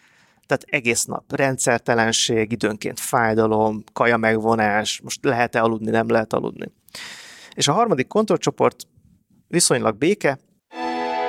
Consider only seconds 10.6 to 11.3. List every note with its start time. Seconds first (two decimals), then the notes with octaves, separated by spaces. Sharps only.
10.73 B3 E4 G#4 A5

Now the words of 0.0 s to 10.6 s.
Tehát egész nap rendszertelenség, időnként fájdalom, kaja megvonás, most lehet-e aludni, nem lehet aludni. És a harmadik kontrollcsoport viszonylag béke,